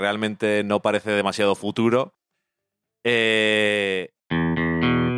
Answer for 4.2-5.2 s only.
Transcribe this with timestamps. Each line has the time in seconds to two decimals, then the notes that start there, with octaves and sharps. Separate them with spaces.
4.31 E2
4.57 E2
4.83 B2